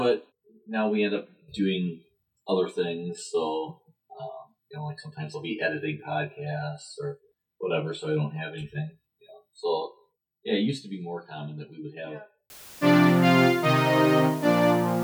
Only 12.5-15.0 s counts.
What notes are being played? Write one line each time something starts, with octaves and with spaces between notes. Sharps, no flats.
C3 F3 D4 D5
F4 F5
C3 D#3 D#4 D#5
A#2 F3 D4 D5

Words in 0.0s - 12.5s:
but now we end up doing other things. So, um, you know, like sometimes I'll be editing podcasts or whatever, so I don't have anything. You know, so yeah, it used to be more common that we would have Yeah.